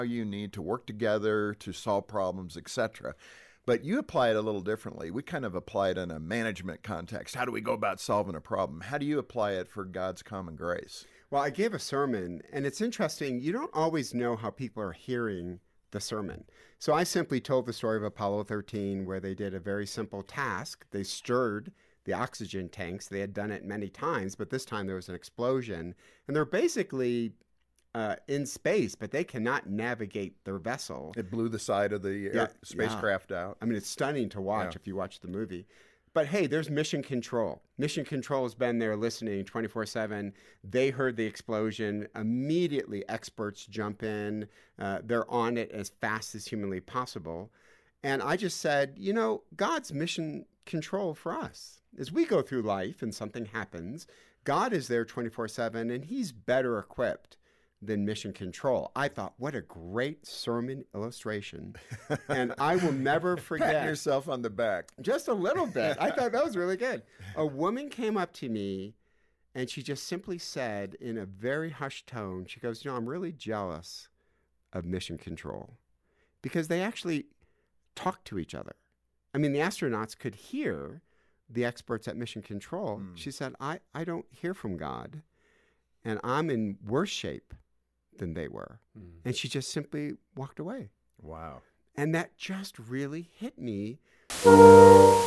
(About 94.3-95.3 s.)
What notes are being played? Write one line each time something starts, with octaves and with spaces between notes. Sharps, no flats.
G2 A#4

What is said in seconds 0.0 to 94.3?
you need to work together to solve problems, etc. But you apply it a little differently. We kind of apply it in a management context. How do we go about solving a problem? How do you apply it for God's common grace? Well, I gave a sermon, and it's interesting. You don't always know how people are hearing the sermon. So I simply told the story of Apollo 13, where they did a very simple task. They stirred the oxygen tanks. They had done it many times, but this time there was an explosion. And they're basically uh, in space, but they cannot navigate their vessel. It blew the side of the yeah, spacecraft yeah. out. I mean, it's stunning to watch yeah. if you watch the movie. But hey, there's mission control. Mission control has been there listening 24 7. They heard the explosion. Immediately, experts jump in. Uh, they're on it as fast as humanly possible. And I just said, you know, God's mission control for us. As we go through life and something happens, God is there 24 7 and He's better equipped than mission control. I thought, what a great sermon illustration. and I will never forget. Pat yourself on the back. Just a little bit. I thought that was really good. A woman came up to me and she just simply said in a very hushed tone, she goes, You know, I'm really jealous of mission control because they actually talk to each other. I mean, the astronauts could hear the experts at mission control. Mm. She said, I, I don't hear from God and I'm in worse shape than they were. Mm. And she just simply walked away. Wow. And that just really hit me